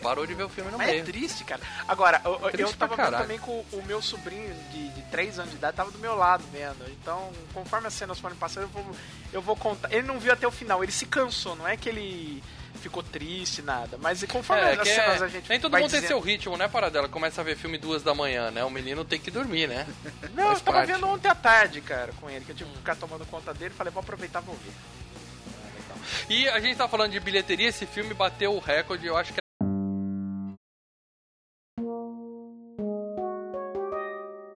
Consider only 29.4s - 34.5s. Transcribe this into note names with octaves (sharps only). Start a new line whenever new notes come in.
G2
A#3
G#3
F#4
C#5
G4
D#5